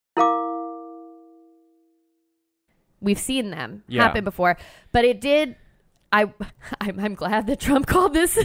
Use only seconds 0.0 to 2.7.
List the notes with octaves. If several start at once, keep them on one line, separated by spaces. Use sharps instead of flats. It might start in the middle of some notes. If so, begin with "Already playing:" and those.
E4 A#4 F5 D6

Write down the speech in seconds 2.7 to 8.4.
we've seen them Yeah. happen before, but it did. I, I'm, I'm glad that Trump called this.